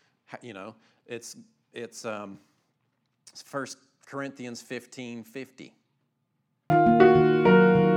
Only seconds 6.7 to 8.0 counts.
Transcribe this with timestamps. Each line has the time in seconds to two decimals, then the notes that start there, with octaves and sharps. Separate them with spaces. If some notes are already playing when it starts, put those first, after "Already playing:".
Already playing: D#3 F4
6.86 A#3
7.00 F#4
7.15 D#3
7.45 F#3 A#4
7.75 D#3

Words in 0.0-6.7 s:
you know, it's, it's um, 1 Corinthians 15 50.